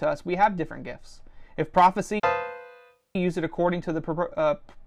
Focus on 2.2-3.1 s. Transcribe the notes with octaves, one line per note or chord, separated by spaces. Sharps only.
B4 C5 F5 A5 D#6